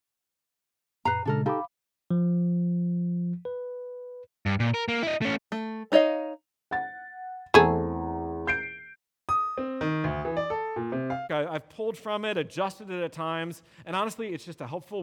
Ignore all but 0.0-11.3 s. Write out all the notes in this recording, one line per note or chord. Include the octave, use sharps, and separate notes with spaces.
F#2 A#2 B4 A#5 C7
A#2 C#3 G#3 D4 A4 A#4
D#4 G4 A4 F5 B5 D6
F3
B4
G2
A#2
A#4
A#3
E4 D#5
A3 C#4
A3
D4 D#4 C#5 D#5 F5
F#5 A6
E2 A3 C4 G#4 A4 A#5
G6 C7 D7
D#6
C4
D#3
D2
E3
D5
A4
A#2
C3
F5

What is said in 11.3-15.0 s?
I, have pulled from it, adjusted it at times, and honestly, it's just a helpful